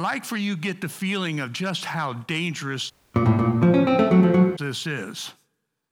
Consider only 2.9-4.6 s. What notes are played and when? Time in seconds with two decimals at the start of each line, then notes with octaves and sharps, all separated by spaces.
3.16 A#2
3.26 A2
3.39 A#2
3.63 F3
3.74 C#4
3.87 C4
3.99 A3
4.11 F#3
4.23 F3
4.34 F#3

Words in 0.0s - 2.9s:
like for you to get the feeling of just how dangerous